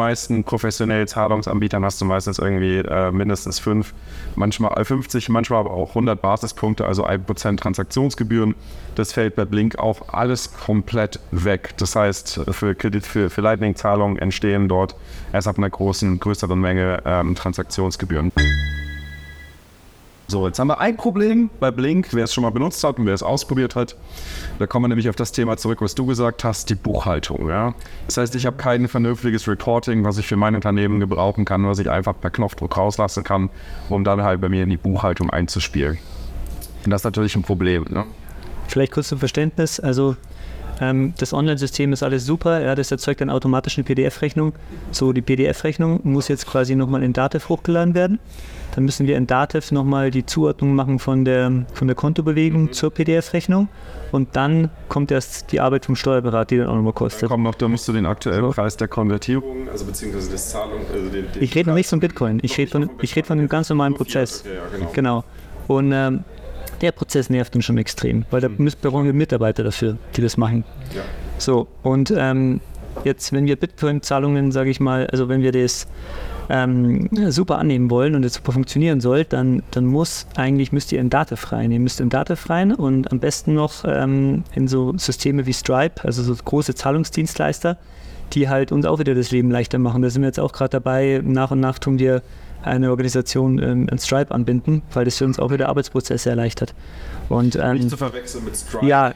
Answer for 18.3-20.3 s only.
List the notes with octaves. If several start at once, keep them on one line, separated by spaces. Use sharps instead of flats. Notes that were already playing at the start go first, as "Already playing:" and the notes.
D2 G#6 B6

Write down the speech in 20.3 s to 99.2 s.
So, jetzt haben wir ein Problem bei Blink, wer es schon mal benutzt hat und wer es ausprobiert hat. Da kommen wir nämlich auf das Thema zurück, was du gesagt hast, die Buchhaltung. Ja? Das heißt, ich habe kein vernünftiges Reporting, was ich für mein Unternehmen gebrauchen kann, was ich einfach per Knopfdruck rauslassen kann, um dann halt bei mir in die Buchhaltung einzuspielen. Und das ist natürlich ein Problem. Ne? Vielleicht kurz zum Verständnis. Also ähm, das Online-System ist alles super, ja, das erzeugt dann automatisch eine PDF-Rechnung. So, die PDF-Rechnung muss jetzt quasi nochmal in Dativ hochgeladen werden. Dann müssen wir in Dativ nochmal die Zuordnung machen von der, von der Kontobewegung zur PDF-Rechnung. Und dann kommt erst die Arbeit vom Steuerberater, die dann auch nochmal kostet. Da, kommt noch, da musst du den aktuellen Preis der Konvertierung, also beziehungsweise des Zahlung, also den, den Ich rede noch nicht von Bitcoin, ich rede von, ich rede von dem ganz normalen Prozess. Okay, ja, genau. genau. Und ähm, der Prozess nervt uns schon extrem, weil da müssen wir brauchen wir Mitarbeiter dafür, die das machen. Ja. So, und ähm, jetzt, wenn wir Bitcoin-Zahlungen, sage ich mal, also wenn wir das ähm, super annehmen wollen und es super funktionieren soll, dann, dann muss eigentlich, müsst ihr in Dativ rein. Ihr müsst in Dativ rein und am besten noch ähm, in so Systeme wie Stripe, also so große Zahlungsdienstleister, die halt uns auch wieder das Leben leichter machen. Da sind wir jetzt auch gerade dabei, nach und nach tun wir eine Organisation ähm, in Stripe anbinden, weil das für uns auch wieder Arbeitsprozesse erleichtert. Und, ähm, Nicht zu verwechseln mit Stripe. Ja,